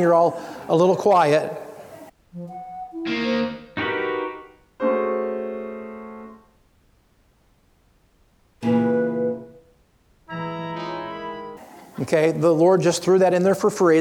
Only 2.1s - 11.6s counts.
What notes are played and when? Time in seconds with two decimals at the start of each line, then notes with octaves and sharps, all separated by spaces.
2.33 F3
2.49 F#5
2.92 E4
3.07 D#3 A#3
3.23 C5
3.77 D#4 F#4 G4 A#4 B4
4.80 A3 C#4 F#4 G#4 C5
8.63 A#2 C#3 E3 B4
10.29 E3 G#3 E4 A#5
10.74 G#3 C#4 D#4 F4
11.07 D#3 B5